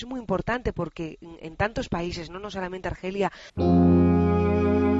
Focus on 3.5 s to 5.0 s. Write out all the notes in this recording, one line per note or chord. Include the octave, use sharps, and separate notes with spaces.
F2 F3 G#3 C4 F4